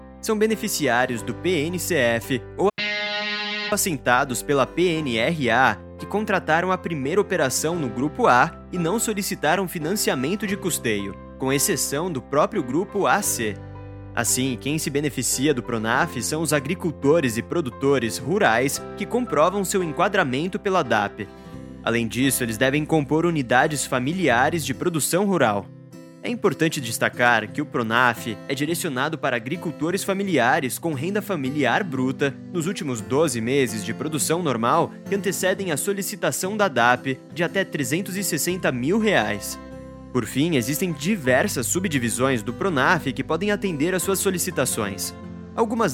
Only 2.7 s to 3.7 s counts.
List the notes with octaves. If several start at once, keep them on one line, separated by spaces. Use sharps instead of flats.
G#3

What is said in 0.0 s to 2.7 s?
são beneficiários do PNCF ou